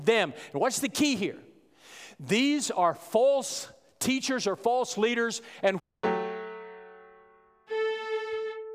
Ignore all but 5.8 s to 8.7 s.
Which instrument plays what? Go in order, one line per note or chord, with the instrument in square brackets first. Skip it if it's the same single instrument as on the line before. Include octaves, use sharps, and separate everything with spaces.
[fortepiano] F#3 A3 G4
[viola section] A4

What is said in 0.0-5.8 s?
them. And what's the key here? These are false teachers or false leaders. And